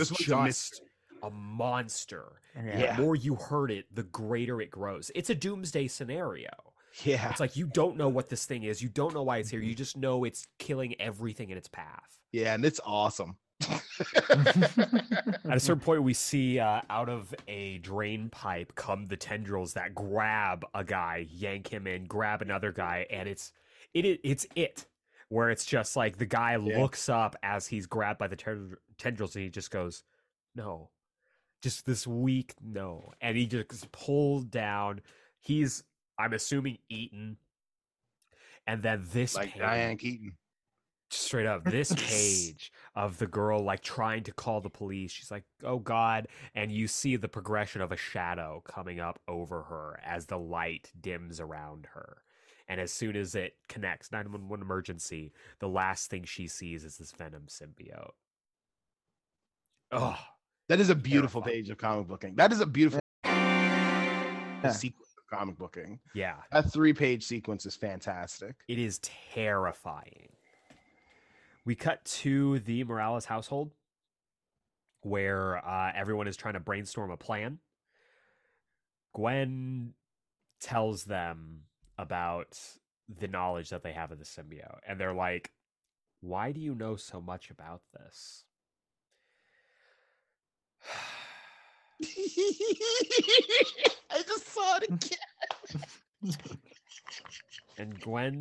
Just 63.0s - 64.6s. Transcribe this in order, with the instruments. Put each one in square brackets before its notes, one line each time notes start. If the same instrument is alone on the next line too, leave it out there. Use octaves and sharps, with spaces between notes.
[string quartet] F#3 C4 D4 F4 G4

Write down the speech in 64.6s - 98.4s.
Yeah. sequence of comic booking. yeah That three page sequence is fantastic. it is terrifying we cut to the morales household where uh, everyone is trying to brainstorm a plan. Gwen tells them about the knowledge that they have of the symbiote and they're like why do you know so much about this? I just saw it again. and gwen